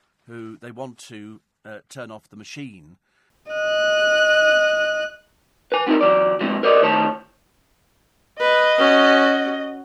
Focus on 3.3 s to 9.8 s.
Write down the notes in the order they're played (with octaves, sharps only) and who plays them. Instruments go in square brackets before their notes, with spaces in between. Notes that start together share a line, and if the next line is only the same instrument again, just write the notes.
[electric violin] D#5 F#6
[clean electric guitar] B4 G#5
B3 C4 D#4 E4 A#4
E3 F#3 D5
F3 G#3 C4 E4
A#4 C5 D5 D#5
A2 D#3 C5 C#5 A5
[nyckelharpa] B4 [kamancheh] D#5
[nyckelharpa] C#4 F#4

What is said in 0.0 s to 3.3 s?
who they want to uh, turn off the machine,